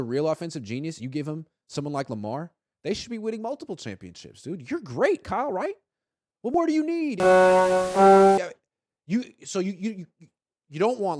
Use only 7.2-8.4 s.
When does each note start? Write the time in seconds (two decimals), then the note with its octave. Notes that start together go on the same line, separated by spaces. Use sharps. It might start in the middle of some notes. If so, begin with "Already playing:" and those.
Already playing: F#3
7.95 G3